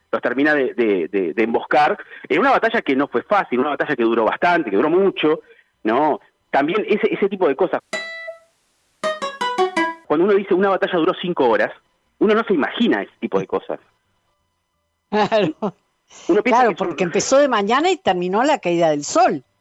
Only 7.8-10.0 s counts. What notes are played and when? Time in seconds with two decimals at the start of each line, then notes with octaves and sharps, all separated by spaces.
7.93 E5
9.04 D#5
9.22 C#5
9.41 B4
9.58 F#4
9.77 E4